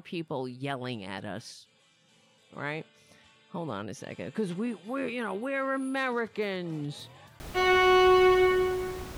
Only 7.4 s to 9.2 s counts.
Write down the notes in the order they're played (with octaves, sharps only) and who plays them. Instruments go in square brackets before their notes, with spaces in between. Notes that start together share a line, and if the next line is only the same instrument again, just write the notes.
[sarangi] F#4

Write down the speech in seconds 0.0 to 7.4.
people yelling at us. Right? Hold on a second, because we we're you know we're Americans.